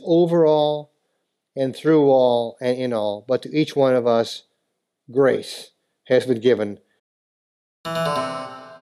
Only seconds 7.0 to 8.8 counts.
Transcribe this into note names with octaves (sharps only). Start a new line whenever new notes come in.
E3
E3
D3
C3